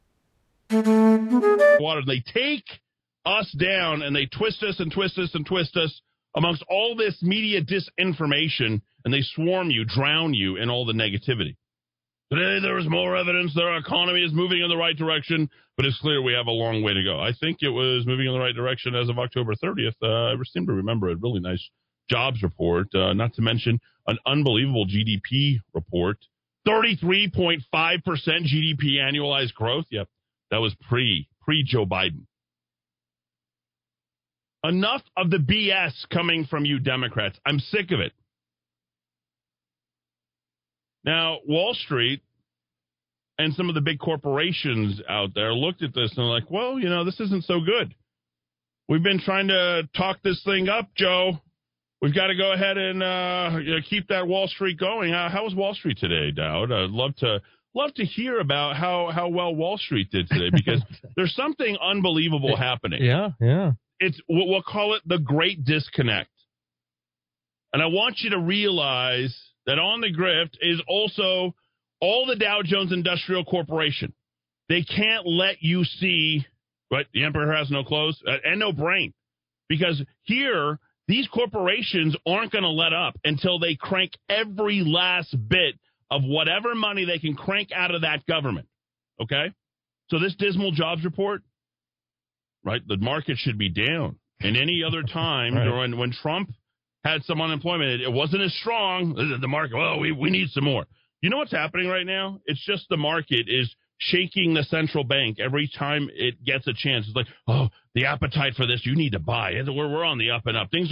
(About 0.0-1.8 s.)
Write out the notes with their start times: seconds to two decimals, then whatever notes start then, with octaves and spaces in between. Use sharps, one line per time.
0.71 A3
0.85 A3
1.30 B3
1.42 G#4
1.59 D5